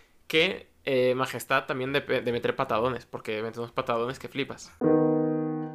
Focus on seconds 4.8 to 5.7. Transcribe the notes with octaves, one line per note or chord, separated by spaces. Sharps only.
D#3 B3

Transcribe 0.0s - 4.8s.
que eh, majestad también de, de meter patadones, porque mete unos patadones que flipas.